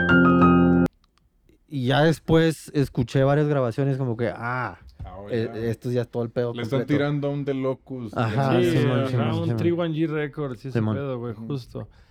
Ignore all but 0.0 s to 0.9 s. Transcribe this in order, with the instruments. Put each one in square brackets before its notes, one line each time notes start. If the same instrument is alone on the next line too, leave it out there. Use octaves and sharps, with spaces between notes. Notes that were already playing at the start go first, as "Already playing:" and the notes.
Already playing: [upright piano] F2 G6
C3 F3 C4 F6
D#6
F2 D#6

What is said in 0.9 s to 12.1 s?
y ya después escuché varias grabaciones como que, ah, Ah, eh, oye, esto ya es todo el pedo. Le están completo. tirando a un The Locust. Ajá, sí, sí, ajá, Simón, un Simón. 31G Records y ese pedo, güey, justo.